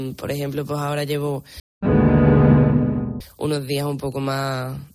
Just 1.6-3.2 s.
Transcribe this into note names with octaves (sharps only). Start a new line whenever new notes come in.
A1 D#2 B2 D3 G#3 B3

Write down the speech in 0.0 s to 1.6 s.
por ejemplo, pues ahora llevo